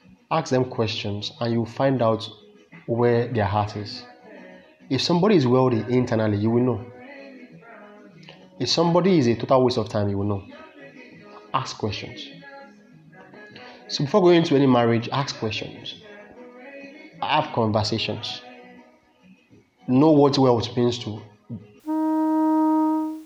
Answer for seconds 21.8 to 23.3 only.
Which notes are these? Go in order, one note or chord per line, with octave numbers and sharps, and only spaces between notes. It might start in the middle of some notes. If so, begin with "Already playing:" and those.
D#4